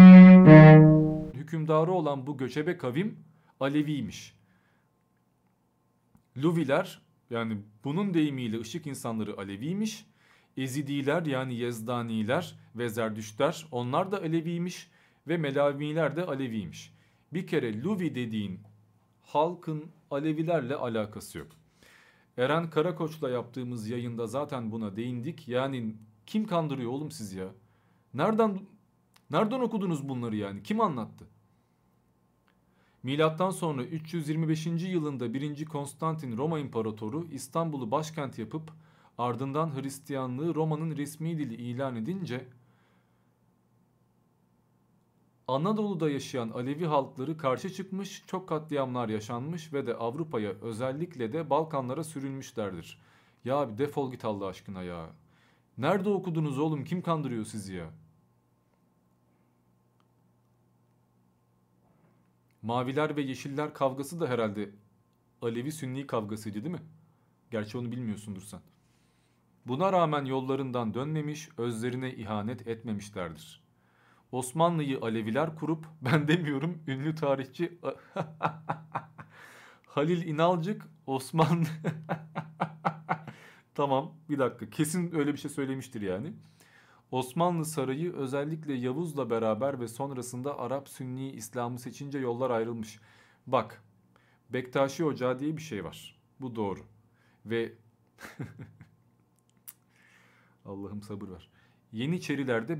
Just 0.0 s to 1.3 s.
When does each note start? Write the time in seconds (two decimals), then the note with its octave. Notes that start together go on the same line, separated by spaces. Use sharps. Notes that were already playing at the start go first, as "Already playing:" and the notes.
Already playing: F#3
0.46 D#3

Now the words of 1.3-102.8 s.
hükümdarı olan bu göçebe kavim Aleviymiş. Luviler yani bunun deyimiyle ışık insanları Aleviymiş. Ezidiler yani Yezdaniler ve Zerdüştler onlar da Aleviymiş ve Melamiler de Aleviymiş. Bir kere Luvi dediğin halkın Alevilerle alakası yok. Eren Karakoç'la yaptığımız yayında zaten buna değindik. Yani kim kandırıyor oğlum siz ya? Nereden nereden okudunuz bunları yani? Kim anlattı? Milattan sonra 325. yılında 1. Konstantin Roma İmparatoru İstanbul'u başkent yapıp ardından Hristiyanlığı Roma'nın resmi dili ilan edince Anadolu'da yaşayan Alevi halkları karşı çıkmış, çok katliamlar yaşanmış ve de Avrupa'ya özellikle de Balkanlara sürülmüşlerdir. Ya bir defol git Allah aşkına ya. Nerede okudunuz oğlum? Kim kandırıyor sizi ya? Maviler ve yeşiller kavgası da herhalde Alevi Sünni kavgasıydı değil mi? Gerçi onu bilmiyorsundur sen. Buna rağmen yollarından dönmemiş, özlerine ihanet etmemişlerdir. Osmanlı'yı Aleviler kurup ben demiyorum ünlü tarihçi Halil İnalcık Osmanlı Tamam bir dakika kesin öyle bir şey söylemiştir yani. Osmanlı sarayı özellikle Yavuz'la beraber ve sonrasında Arap Sünni İslam'ı seçince yollar ayrılmış. Bak Bektaşi Ocağı diye bir şey var. Bu doğru. Ve Allah'ım sabır ver. Yeniçerilerde